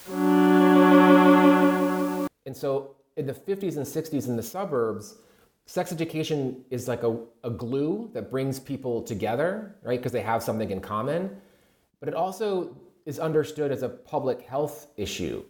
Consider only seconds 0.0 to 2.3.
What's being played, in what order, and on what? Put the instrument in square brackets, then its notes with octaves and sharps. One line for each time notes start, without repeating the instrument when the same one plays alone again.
[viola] F#3 D4